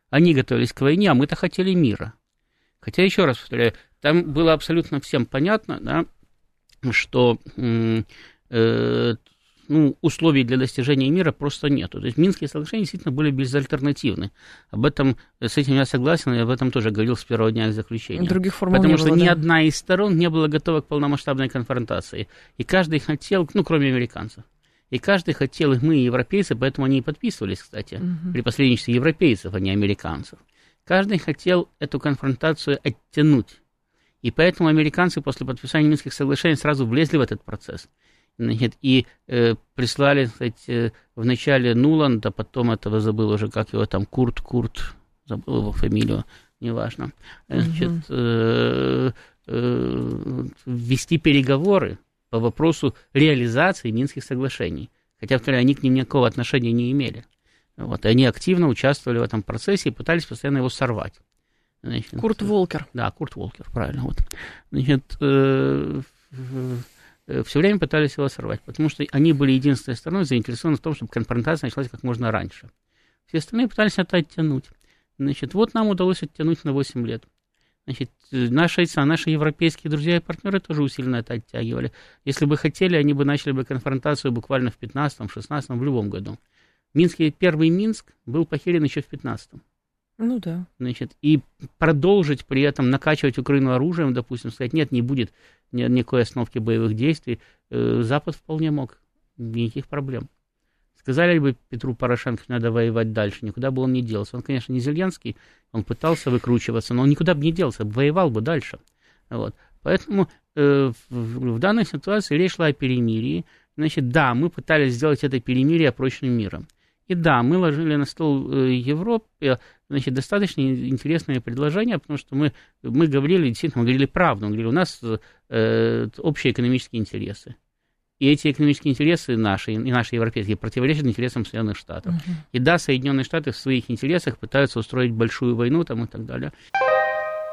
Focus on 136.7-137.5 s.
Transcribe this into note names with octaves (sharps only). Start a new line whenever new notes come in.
G5
C5
D#5